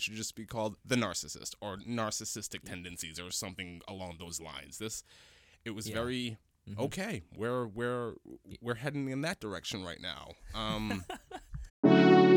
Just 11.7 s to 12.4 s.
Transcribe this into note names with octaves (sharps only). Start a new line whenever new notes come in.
D3 F#3 A3 C#4 E4 F#4